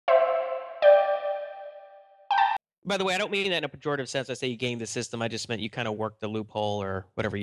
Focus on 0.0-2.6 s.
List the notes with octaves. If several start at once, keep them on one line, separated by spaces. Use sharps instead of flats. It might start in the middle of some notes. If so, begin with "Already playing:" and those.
C5 E5
D5 G5
G5
A5